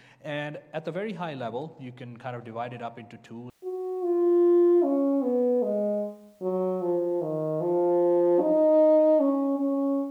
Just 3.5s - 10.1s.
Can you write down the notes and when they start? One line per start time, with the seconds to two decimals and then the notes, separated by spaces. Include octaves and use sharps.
3.63 F#4
4.03 F4
4.83 C#4
5.22 B3
5.62 G#3
6.42 F#3
6.82 F3
7.21 D#3
7.61 F3
8.40 D#4
9.20 C#4
9.59 C#4